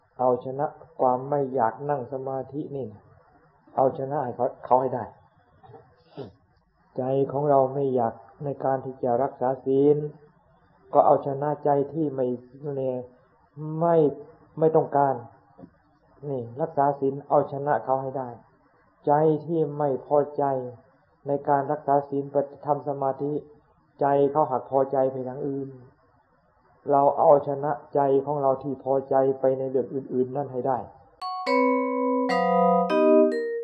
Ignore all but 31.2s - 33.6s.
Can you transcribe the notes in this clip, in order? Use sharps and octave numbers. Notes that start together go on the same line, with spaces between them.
F#5 C#6
C4 B4 C#5 B5
F#3 B4 C5 F5 B5 D#6
B3 D#4 G4 D#5
A#4